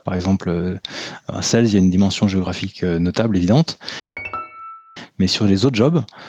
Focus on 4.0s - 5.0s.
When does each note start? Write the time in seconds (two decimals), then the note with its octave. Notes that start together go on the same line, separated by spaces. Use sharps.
4.17 C#7
4.25 E7
4.33 E6